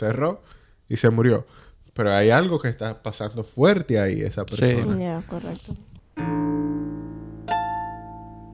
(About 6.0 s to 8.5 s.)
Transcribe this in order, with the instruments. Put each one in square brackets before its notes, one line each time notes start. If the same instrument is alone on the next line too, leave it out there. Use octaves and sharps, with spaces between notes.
[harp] A1 D4 D#4
[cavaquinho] F5 A5